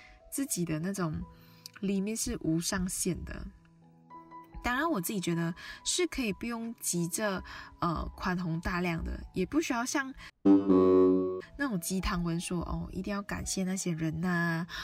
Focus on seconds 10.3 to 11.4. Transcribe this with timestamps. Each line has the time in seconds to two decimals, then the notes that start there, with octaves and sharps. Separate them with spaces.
10.46 G2
10.69 F#2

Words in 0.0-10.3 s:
自己的那种里面是无上限的。当然，我自己觉得是可以不用急着呃宽宏大量的，也不需要像